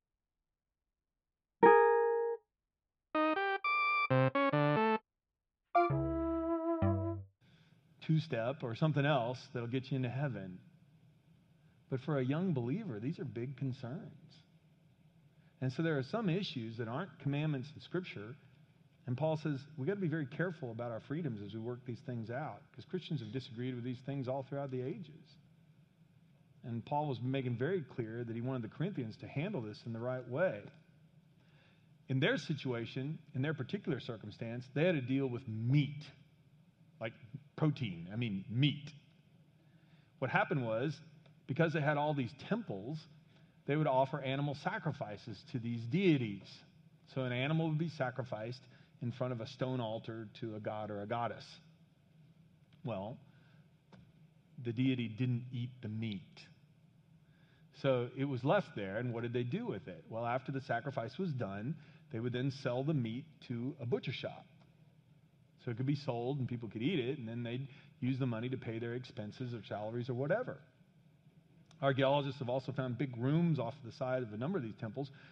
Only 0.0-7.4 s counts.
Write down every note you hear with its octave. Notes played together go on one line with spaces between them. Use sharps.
G#4 A#4
D#4
G4
D6
C3
C#4
D3
A3
F4 F5 D6
C#2 E4
G2